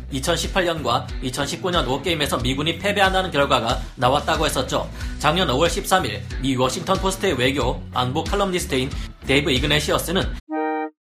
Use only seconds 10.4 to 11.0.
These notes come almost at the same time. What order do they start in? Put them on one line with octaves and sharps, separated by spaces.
D#4 G5 A#4